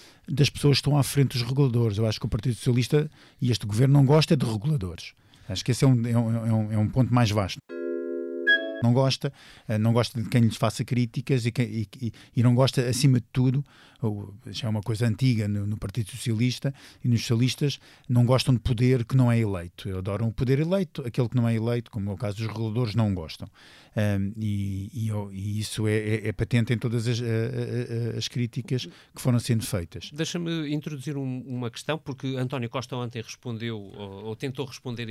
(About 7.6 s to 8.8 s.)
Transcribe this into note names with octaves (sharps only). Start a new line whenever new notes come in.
C4 F4 G#4 B4 D5
C#4 E4 A4 C#5 E5 G#6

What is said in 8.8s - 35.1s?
Não gosta, eh, não gosta de quem lhes faça críticas e, e, e, não gosta, acima de tudo, já é uma coisa antiga no, no, Partido Socialista e nos socialistas, não gostam de poder que não é eleito. Adoram o poder eleito, aquele que não é eleito, como é o caso dos reguladores, não gostam. Um, e, e, isso é, é, é, patente em todas as, as, críticas que foram sendo feitas. Deixa-me introduzir um, uma questão, porque António Costa ontem respondeu, ou, ou tentou responder a